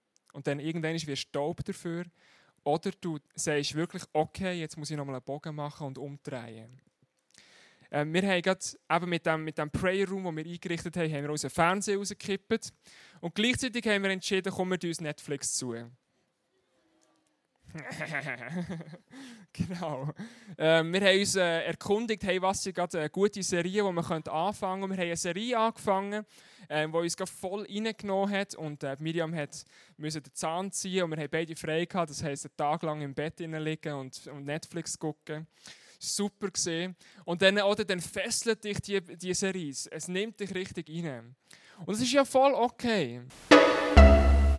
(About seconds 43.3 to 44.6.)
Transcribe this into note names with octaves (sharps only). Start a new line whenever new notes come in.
D4 G#4 B4 C#5 D#5
C#2 E5